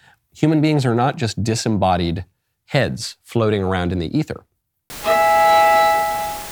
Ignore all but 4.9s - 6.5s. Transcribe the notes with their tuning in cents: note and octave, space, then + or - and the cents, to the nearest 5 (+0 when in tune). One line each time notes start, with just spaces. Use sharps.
E5 +0 G#5 +0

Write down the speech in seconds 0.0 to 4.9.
Human beings are not just disembodied heads floating around in the ether.